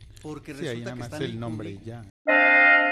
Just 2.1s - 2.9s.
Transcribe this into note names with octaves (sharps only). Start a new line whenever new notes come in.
C4 D4 D#5 F5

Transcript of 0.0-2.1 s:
porque resulta que Stanley el nombre ya.